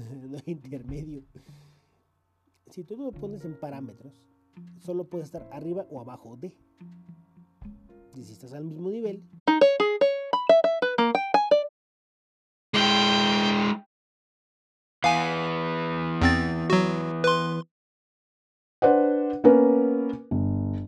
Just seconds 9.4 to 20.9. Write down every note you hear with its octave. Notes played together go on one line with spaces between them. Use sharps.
D#4
C#5
G#4
C#5
B5
E5
E5
B4
A#3
G5
G#5
D5
G#3 E4 G5
E3 B3 F5 G#5
E2 C4 A6
F#3 F#4
B4 C6
D4 B4 C5 D5 F#5
A#3 B3 C#4 A#4 B4
G1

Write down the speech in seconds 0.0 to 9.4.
no hay intermedio. Si tú lo pones en parámetros, solo puede estar arriba o abajo de. Y si estás al mismo nivel,